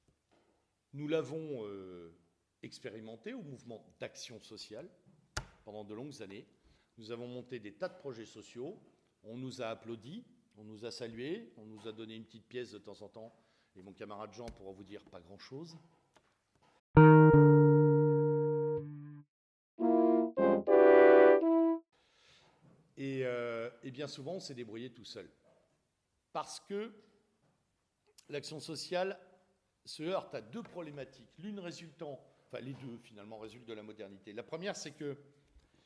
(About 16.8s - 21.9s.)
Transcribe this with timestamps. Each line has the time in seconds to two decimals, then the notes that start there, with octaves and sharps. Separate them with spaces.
16.97 D#3 A#4
17.33 D3
19.80 A#3 E4 F4
20.37 F2 G3 G#3 C#4 F4 C5
20.68 D4 E4 F#4 G4 B4 D5
21.42 E4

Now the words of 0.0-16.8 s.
Nous l'avons euh, expérimenté au mouvement d'action sociale pendant de longues années. Nous avons monté des tas de projets sociaux. On nous a applaudi, on nous a salués, on nous a donné une petite pièce de temps en temps. Et mon camarade Jean pourra vous dire pas grand-chose.